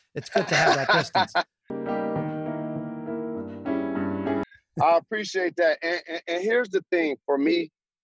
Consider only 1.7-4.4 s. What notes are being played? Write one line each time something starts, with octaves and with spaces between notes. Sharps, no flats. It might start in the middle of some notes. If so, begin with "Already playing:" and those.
Already playing: C#3 G3 A#3 D#4 G4
G3 A#3 D#4 G4
D#3
A#3 E4 A#4
D#3
A#3 E4 A#4
G2
G3 C#4 E4 G#4
G2
G3 C#4 E4 G#4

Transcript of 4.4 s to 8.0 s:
I appreciate that. And, and, and, here's the thing for me,